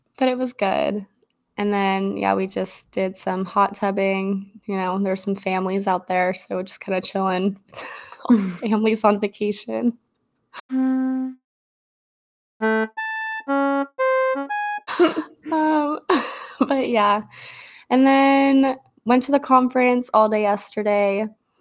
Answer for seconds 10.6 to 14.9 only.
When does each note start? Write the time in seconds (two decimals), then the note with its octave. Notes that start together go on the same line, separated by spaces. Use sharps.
10.71 C4
12.62 A3
12.98 A5
13.48 C#4
13.99 C5
14.35 C#4
14.50 G#5